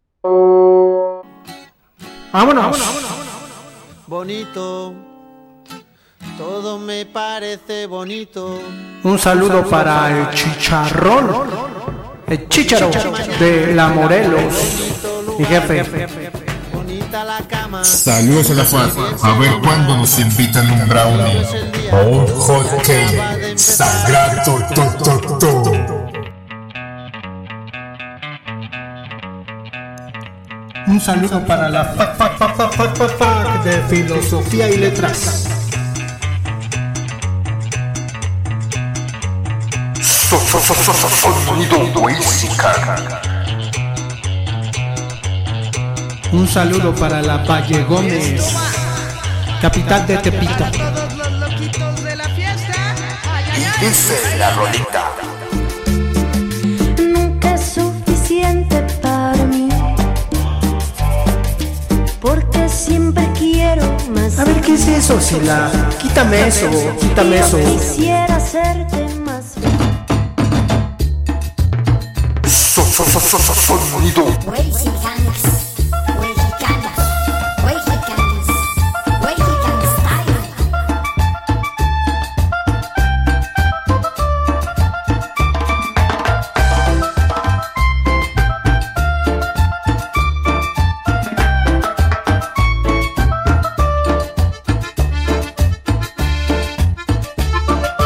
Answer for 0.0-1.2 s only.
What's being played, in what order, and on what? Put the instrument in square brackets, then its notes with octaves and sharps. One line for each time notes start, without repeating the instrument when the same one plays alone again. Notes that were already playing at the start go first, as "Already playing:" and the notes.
[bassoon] F#3